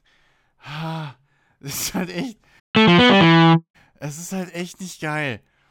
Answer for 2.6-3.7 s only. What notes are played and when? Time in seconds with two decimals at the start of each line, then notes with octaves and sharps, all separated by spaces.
2.76 A3
2.87 F3
2.99 B3
3.10 G3
3.21 E3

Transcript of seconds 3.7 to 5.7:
es ist halt echt nicht geil.